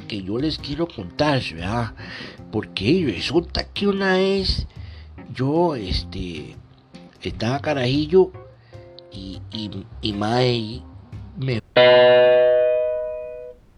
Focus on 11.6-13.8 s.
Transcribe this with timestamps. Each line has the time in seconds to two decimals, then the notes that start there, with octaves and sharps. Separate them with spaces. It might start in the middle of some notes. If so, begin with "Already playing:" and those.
11.77 B4 D#5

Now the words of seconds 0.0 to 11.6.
que yo les quiero contar, ¿verdad? Porque resulta que una vez yo, este, estaba carajillo y, y, y me